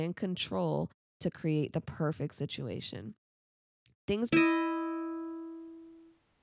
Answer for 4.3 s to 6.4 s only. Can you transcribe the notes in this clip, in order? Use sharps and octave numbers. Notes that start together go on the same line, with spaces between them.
E4 D#5